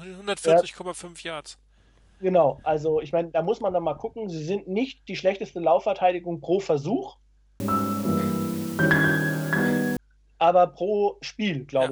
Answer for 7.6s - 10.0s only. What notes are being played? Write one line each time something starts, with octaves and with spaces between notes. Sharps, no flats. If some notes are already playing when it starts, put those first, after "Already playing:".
Already playing: G#2 G3 C#4
E6
G2 E3 A#3 E4
D#3 G3 C#4 E4 G6
G#6
G6
D#3 G3 B3 D#4 G#6